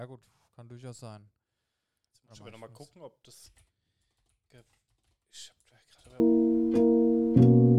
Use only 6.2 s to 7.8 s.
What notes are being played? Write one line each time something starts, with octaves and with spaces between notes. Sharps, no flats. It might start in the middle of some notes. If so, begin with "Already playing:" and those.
Already playing: A#3 E4 A#4
A#3 E4 A#4
B2 A#3 C#4 F#4